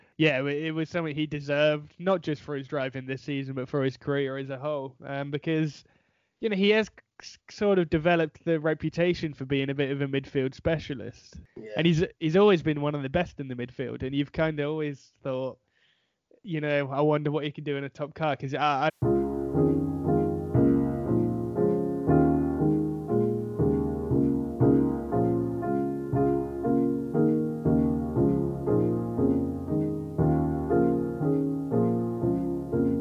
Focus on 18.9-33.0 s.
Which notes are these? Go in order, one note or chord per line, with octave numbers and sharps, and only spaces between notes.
C#2 C#3 G#3 F4 G#4
F2 D#3 C#4 G#4
F2 D#3 G#3 F4
C#2 C#3 A#3
A#2 F3 G#3 D#4 G#4
C#3 F3 G#3 C#4
D#2 D#3 C#4 F4 G#4
D#3 G#3 D#4
A#2 G#3 F4
D#2 C#3 G#3
C#2 C#3 A#3
C#2 C#3 A#3 D#4 G#4
A#2 F3 C#4 F4 G#4
C#3 G#3 F4
C#2 C#3 G#3 F4 G#4
C#3 A#3 F4
D#3 A#3 D#4 G#4
D#2 C#3 A#3 D#4
C#2 C#3 F3 G#3
A#2 F3 A#3 D#4 G#4
F2 C#3 A#3 C#4 G#4
D#3 G#3 D#4
D#2 D#3 C#4 F4
C#3 F3 A#3 F4 G#4
D#3 C#4 G#4
A#2 F3 A#3 F4 G#4
C#2 C#3 F3
F2 C#3 A#3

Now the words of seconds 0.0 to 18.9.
Yeah, it was something he deserved, not just for his driving this season, but for his career as a whole. Um, because, you know, he has sort of developed the reputation for being a bit of a midfield specialist, yeah. and he's he's always been one of the best in the midfield. And you've kind of always thought, you know, I wonder what he can do in a top car because I, I,